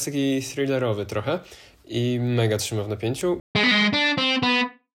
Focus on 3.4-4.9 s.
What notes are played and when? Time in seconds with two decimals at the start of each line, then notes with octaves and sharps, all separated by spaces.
3.56 G#3
3.63 B3
3.71 G#3
3.93 D4
4.18 C4
4.43 B3